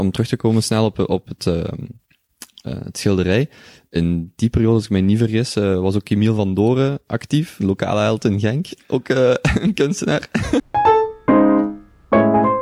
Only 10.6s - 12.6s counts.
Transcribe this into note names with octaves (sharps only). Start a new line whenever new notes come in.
G#5
A4 A5
C#3 G#3 D#4 C5 C6
A2 G#3 C#4 E4 C#5 C#6
G#4 G#5
C5 C6